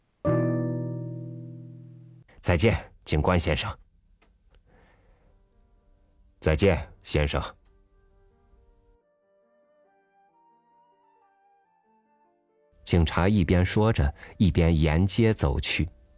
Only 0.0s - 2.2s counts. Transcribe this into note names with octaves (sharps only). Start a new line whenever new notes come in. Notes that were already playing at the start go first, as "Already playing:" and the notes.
B2 E3 D#4 D5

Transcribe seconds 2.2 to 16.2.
再见，警官先生。再见，先生。警察一边说着，一边沿街走去。